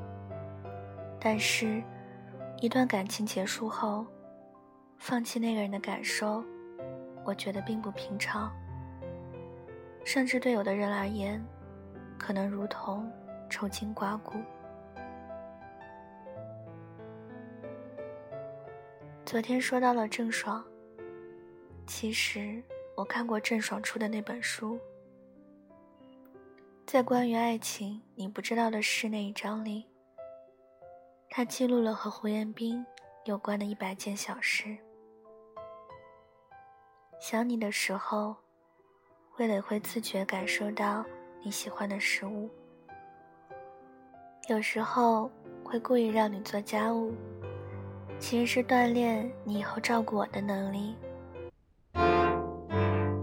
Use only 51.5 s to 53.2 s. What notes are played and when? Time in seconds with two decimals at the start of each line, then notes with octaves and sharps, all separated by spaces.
51.96 E2 D3 F3 F4
52.70 G2 D3 F3 E4